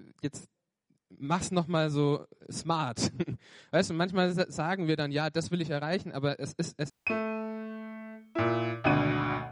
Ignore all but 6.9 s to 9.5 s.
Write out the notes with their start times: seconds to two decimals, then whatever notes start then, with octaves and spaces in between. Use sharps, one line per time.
7.07 A3 D#7
8.35 A#2 E4
8.84 G#1 D2 B2 D3 D4 D#7